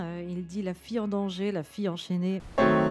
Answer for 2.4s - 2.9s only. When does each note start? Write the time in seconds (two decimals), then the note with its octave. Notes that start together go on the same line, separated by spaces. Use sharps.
2.58 D#3 F#3 A3 C4 C#5